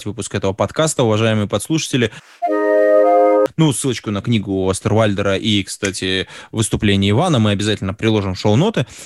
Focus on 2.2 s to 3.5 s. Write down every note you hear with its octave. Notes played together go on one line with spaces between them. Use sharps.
F5
D#4 G#4 C5 D#5
F5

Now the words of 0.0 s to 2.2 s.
выпуск этого подкаста, уважаемые подслушатели.